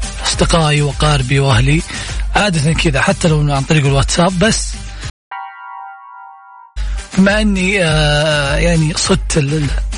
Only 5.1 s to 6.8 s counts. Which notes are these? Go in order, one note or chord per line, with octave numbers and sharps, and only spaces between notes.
G5 A#5 B5 C#6 F6